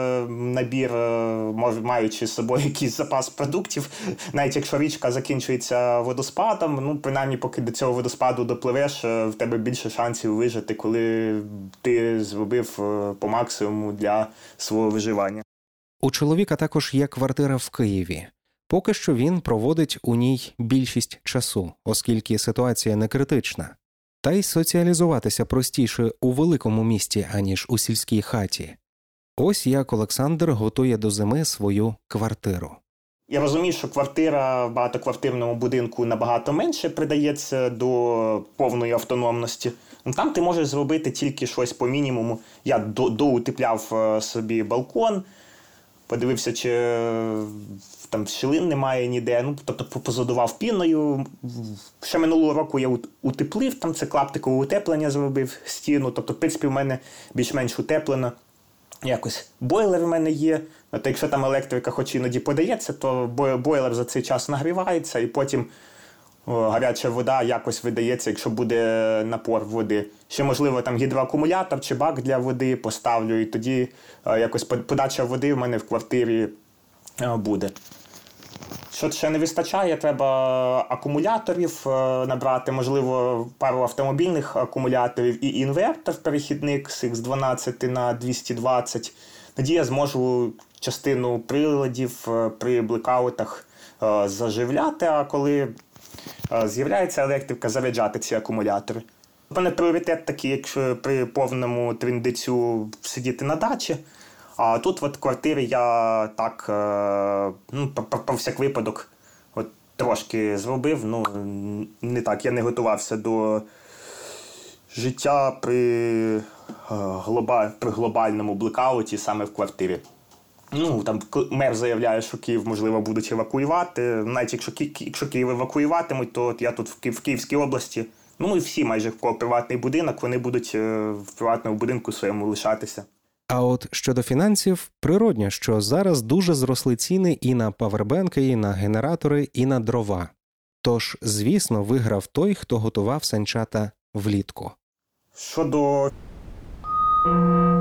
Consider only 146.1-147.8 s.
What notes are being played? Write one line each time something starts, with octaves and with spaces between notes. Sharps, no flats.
D#6
F3 F4 B4